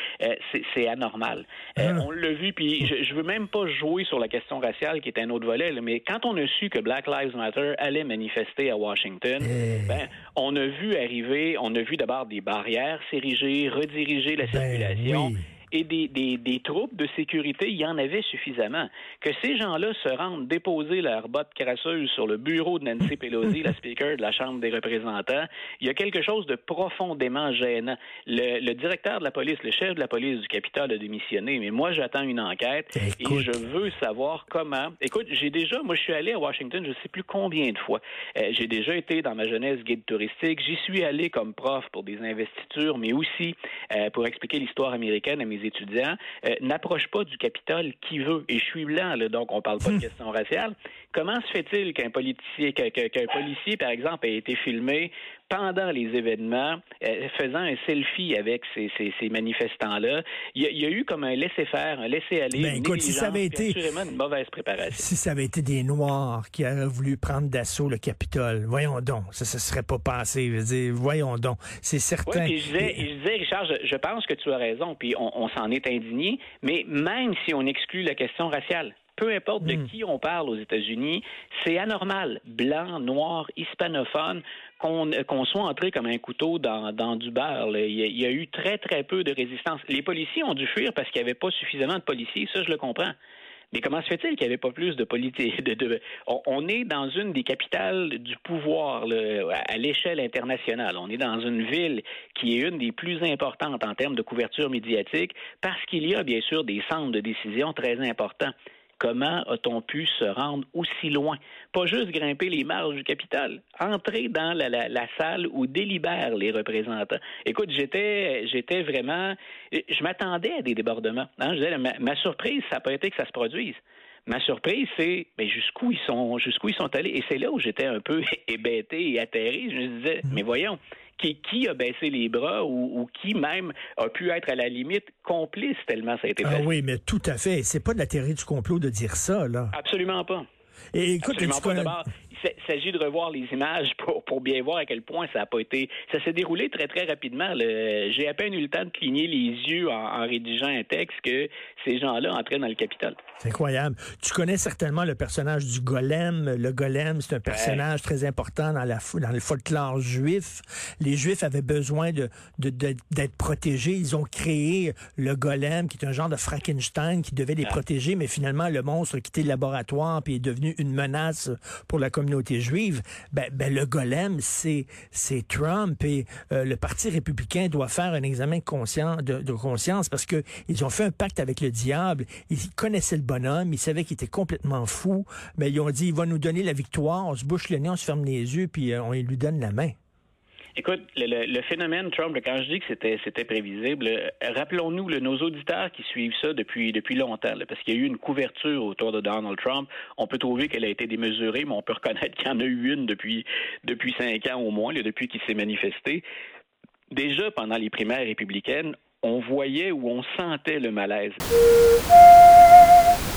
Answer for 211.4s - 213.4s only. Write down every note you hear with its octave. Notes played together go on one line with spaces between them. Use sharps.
A#4
F5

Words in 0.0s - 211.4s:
Euh, c'est anormal. Euh, ah. On l'a vu, puis je, je veux même pas jouer sur la question raciale qui est un autre volet, mais quand on a su que Black Lives Matter allait manifester à Washington, eh. ben, on a vu arriver, on a vu d'abord des barrières s'ériger, rediriger la ben circulation et des, des, des, troupes de sécurité, il y en avait suffisamment. Que ces gens-là se rendent déposer leurs bottes crasseuses sur le bureau de Nancy Pelosi, la speaker de la Chambre des représentants, il y a quelque chose de profondément gênant. Le, le directeur de la police, le chef de la police du Capitole a démissionné, mais moi j'attends une enquête et je veux savoir comment. Écoute, j'ai déjà, moi je suis allé à Washington, je sais plus combien de fois. Euh, j'ai déjà été dans ma jeunesse guide touristique. J'y suis allé comme prof pour des investitures, mais aussi euh, pour expliquer l'histoire américaine à mes étudiants, euh, n'approche pas du Capitole qui veut. Et je suis blanc, là, donc on parle pas de question raciale. Comment se fait-il qu'un policier, qu'un policier, par exemple, ait été filmé pendant les événements, euh, faisant un selfie avec ces, ces, ces manifestants-là. Il y, a, il y, a, eu comme un laisser-faire, un laisser-aller, ben, écoute, si ça avait été, une mauvaise préparation. Si ça avait été des Noirs qui auraient voulu prendre d'assaut le Capitole, voyons donc, ça ne serait pas passé. Je veux dire, voyons donc, c'est certain. Oui, je, disais, je disais, Richard, je, je, pense que tu as raison, puis on, on s'en est indigné, mais même si on exclut la question raciale, peu importe de hmm. qui on parle aux États-Unis, c'est anormal, blanc, noir, hispanophone, qu'on qu'on soit entré comme un couteau dans, dans du beurre. Il y, a, il y, a, eu très, très peu de résistance. Les policiers ont dû fuir parce qu'il n'y avait pas suffisamment de policiers, ça je le comprends. Mais comment se fait-il qu'il n'y avait pas plus de politique? De, de, on, est dans une des capitales du pouvoir à l'échelle internationale. On est dans une ville qui est une des plus importantes en termes de couverture médiatique parce qu'il y a bien sûr des centres de décision très importants. Comment a-t-on pu se rendre aussi loin? Pas juste grimper les marges du capital, entrer dans la, la, la salle où délibèrent les représentants. Écoute, j'étais, j'étais vraiment, je m'attendais à des débordements. Hein? Je disais, ma, ma surprise, ça n'a pas été que ça se produise. Ma surprise, c'est ben, jusqu'où ils sont jusqu'où ils sont allés. Et c'est là où j'étais un peu hébété et atterri. Je me disais, mais voyons, qui, qui a baissé les bras ou, ou, qui même a pu être à la limite complice tellement ça a été Ah oui, mais tout à fait. C'est pas de la théorie du complot de dire ça, là. Absolument pas. Et écoute, Absolument pas. Il s'agit de revoir les images pour, pour bien voir à quel point ça a pas été. Ça s'est déroulé très très rapidement. J'ai à peine eu le temps de cligner les yeux en, en rédigeant un texte que ces gens-là entraient dans le Capitole. C'est incroyable. Tu connais certainement le personnage du golem. Le golem, c'est un personnage ouais. très important dans la dans le folklore juif. Les Juifs avaient besoin de d'être protégés. Ils ont créé le golem, qui est un genre de Frankenstein qui devait les ouais. protéger, mais finalement le monstre a quitté le laboratoire puis est devenu une menace pour la communauté juive. Ben, ben le golem, c'est c'est Trump et euh, le Parti républicain doit faire un examen de conscience, de, de conscience parce que ils ont fait un pacte avec le diable. Ils connaissaient le bonhomme, ils savaient qu'il était complètement fou, mais ils ont dit il va nous donner la victoire. On se bouche le nez, on se ferme les yeux, puis euh, on lui donne la main. Écoute, le, le, le, phénomène Trump, quand je dis que c'était prévisible, euh, rappelons-nous nos auditeurs qui suivent ça depuis depuis longtemps, parce qu'il y a eu une couverture autour de Donald Trump. On peut trouver qu'elle a été démesurée, mais on peut reconnaître qu'il y en a eu une depuis depuis cinq ans au moins, là, depuis qu'il s'est manifesté. Déjà pendant les primaires républicaines, on voyait ou on sentait le malaise.